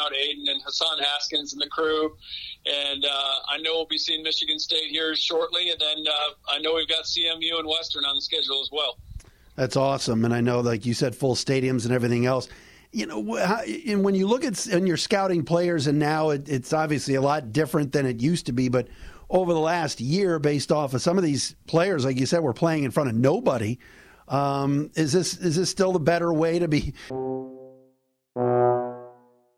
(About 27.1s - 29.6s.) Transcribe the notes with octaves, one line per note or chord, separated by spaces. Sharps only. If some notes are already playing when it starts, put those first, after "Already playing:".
Already playing: C3
B2